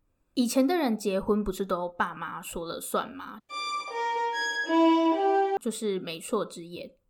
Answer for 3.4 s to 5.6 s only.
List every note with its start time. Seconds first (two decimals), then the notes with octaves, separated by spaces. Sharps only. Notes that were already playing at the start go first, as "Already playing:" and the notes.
3.50 D6
3.91 A#4
4.34 G#6
4.67 E4
5.14 G4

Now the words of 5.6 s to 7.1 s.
就是媒妁之言。